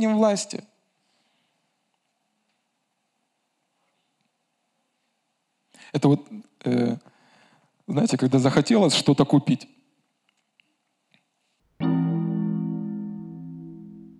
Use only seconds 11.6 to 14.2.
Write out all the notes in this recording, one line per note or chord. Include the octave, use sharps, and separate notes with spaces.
E3 G#3 C4 E4